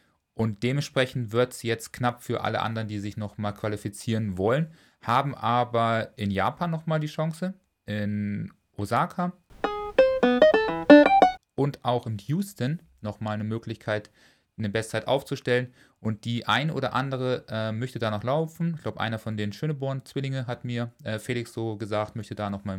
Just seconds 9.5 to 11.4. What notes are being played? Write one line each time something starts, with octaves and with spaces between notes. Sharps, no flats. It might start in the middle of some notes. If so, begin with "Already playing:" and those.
G#4
C5
B3
D#5
A4
E3
D4
G5
F#5